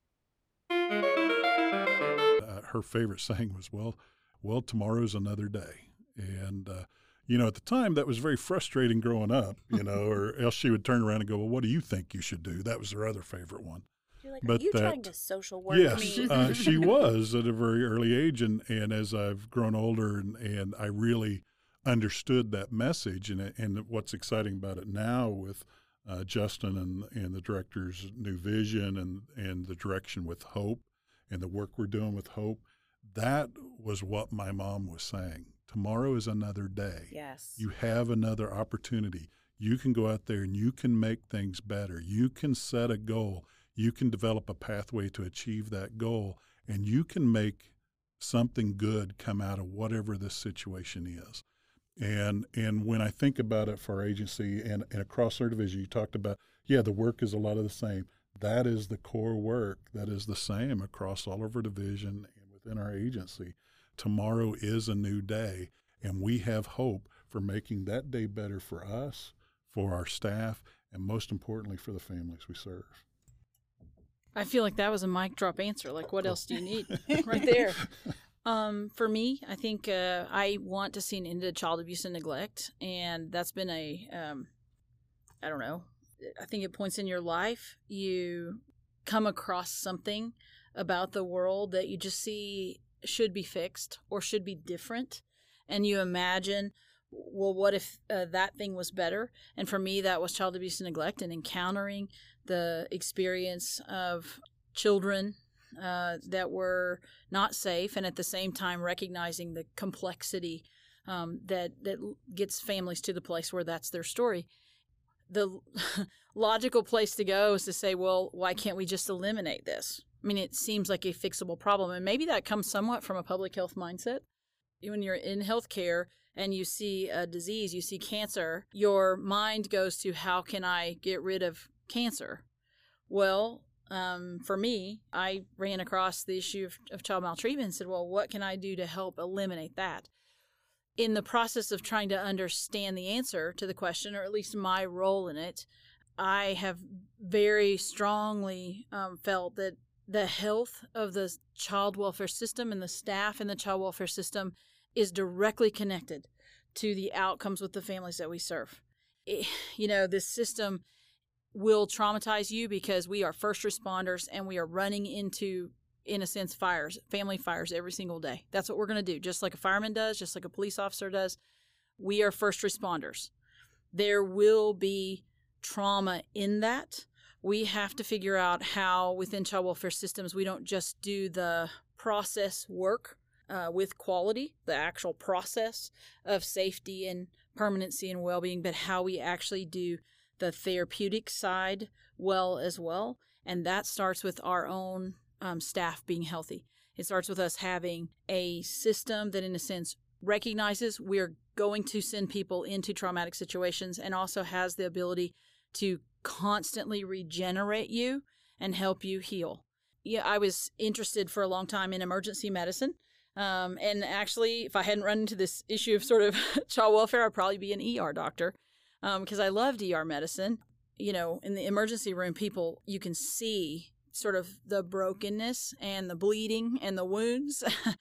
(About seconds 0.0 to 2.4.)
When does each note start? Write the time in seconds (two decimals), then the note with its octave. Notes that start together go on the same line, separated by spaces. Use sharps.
0.70 F4
0.90 G#3
1.02 C#5
1.16 E4
1.29 A#4
1.43 F5
1.58 E4
1.72 G3
1.86 C5
2.01 D3
2.18 A4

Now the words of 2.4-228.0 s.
Uh, her favorite saying was, well, well, tomorrow's another day. And, uh, you know, at the time that was very frustrating growing up, you know, or else she would turn around and go, well, what do you think you should do? That was her other favorite one. You're like, but are you that, trying to social work yes, me? uh, she was at a very early age. And, and as I've grown older and, and I really understood that message and, and what's exciting about it now with uh, Justin and, and the director's new vision and, and the direction with hope and the work we're doing with hope, that was what my mom was saying. Tomorrow is another day. Yes. You have another opportunity. You can go out there and you can make things better. You can set a goal you can develop a pathway to achieve that goal and you can make something good come out of whatever this situation is. And and when I think about it for our agency and, and across our division, you talked about, yeah, the work is a lot of the same. That is the core work that is the same across all of our division and within our agency. Tomorrow is a new day, and we have hope for making that day better for us, for our staff, and most importantly, for the families we serve. I feel like that was a mic drop answer. Like, what else do you need? right there. Um, for me, I think uh, I want to see an end to child abuse and neglect, and that's been a, um, I don't know. I think it points in your life you come across something about the world that you just see should be fixed or should be different, and you imagine well, what if uh, that thing was better? And for me, that was child abuse and neglect and encountering the experience of children uh, that were not safe, and at the same time recognizing the complexity um, that that gets families to the place where that's their story. The logical place to go is to say, well, why can't we just eliminate this? I mean, it seems like a fixable problem, and maybe that comes somewhat from a public health mindset. When you're in healthcare, and you see a disease, you see cancer, your mind goes to how can I get rid of cancer? Well, um, for me, I ran across the issue of, of child maltreatment and said, well, what can I do to help eliminate that? In the process of trying to understand the answer to the question, or at least my role in it, I have very strongly um, felt that the health of the child welfare system and the staff in the child welfare system is directly connected to the outcomes with the families that we serve. It, you know, this system will traumatize you because we are first responders and we are running into in a sense, fires, family fires every single day. That's what we're going to do, just like a fireman does, just like a police officer does. We are first responders. There will be trauma in that. We have to figure out how, within child welfare systems, we don't just do the process work uh, with quality, the actual process of safety and permanency and well being, but how we actually do the therapeutic side well as well. And that starts with our own um, staff being healthy. It starts with us having a system that, in a sense, recognizes we're going to send people into traumatic situations and also has the ability to constantly regenerate you and help you heal. Yeah, I was interested for a long time in emergency medicine. Um, and actually, if I hadn't run into this issue of sort of child welfare, I'd probably be an ER doctor because um, I loved ER medicine. You know, in the emergency room, people, you can see sort of the brokenness and the bleeding and the wounds.